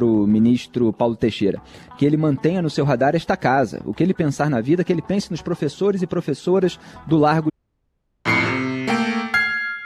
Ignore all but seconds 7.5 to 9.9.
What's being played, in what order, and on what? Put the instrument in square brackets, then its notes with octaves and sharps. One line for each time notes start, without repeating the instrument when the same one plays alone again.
[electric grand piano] A#1 F2 A2 C7 C#7
C3
A3 A#3 A4 G5
F6 G#6 C7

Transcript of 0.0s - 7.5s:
o ministro Paulo Teixeira, que ele mantenha no seu radar esta casa. O que ele pensar na vida, que ele pense nos professores e professoras do Largo